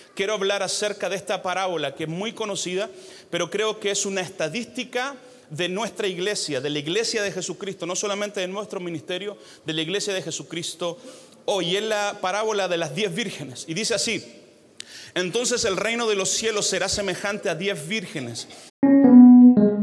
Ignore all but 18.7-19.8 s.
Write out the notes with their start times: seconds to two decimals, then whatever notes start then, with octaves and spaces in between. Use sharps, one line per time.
18.83 C#4
19.04 B3
19.57 G#3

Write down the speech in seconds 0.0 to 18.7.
quiero hablar acerca de esta parábola que es muy conocida, pero creo que es una estadística de nuestra iglesia, de la iglesia de Jesucristo, no solamente de nuestro ministerio, de la iglesia de Jesucristo hoy. Es la parábola de las diez vírgenes y dice así, entonces el reino de los cielos será semejante a diez vírgenes